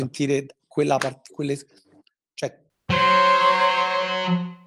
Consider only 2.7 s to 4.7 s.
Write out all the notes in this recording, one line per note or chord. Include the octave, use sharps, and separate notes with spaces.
F#3 C5 C#5